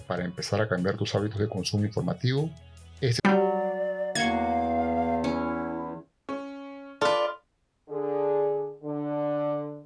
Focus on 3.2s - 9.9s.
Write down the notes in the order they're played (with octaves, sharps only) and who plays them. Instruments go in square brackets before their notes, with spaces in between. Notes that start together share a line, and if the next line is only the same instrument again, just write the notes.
[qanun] F#3 [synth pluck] G3 [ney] D5
[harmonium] E2 [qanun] A#3 F#4 C#6 [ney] F5 [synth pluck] G#6
[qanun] C#4 [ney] E4
[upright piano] C#4
[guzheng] F4 B4 [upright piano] A4 [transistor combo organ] D5
[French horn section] D3 G#4
D3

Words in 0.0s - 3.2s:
para empezar a cambiar tus hábitos de consumo informativo, este